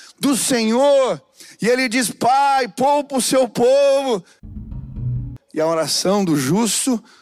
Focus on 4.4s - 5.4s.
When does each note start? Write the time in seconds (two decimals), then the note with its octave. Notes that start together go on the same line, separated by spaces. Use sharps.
4.43 D2
4.56 D#1
4.71 C3
4.96 B2
5.15 C#4